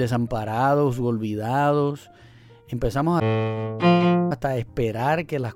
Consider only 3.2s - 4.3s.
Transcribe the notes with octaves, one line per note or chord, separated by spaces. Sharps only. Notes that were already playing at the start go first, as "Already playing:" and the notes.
Already playing: A2
F3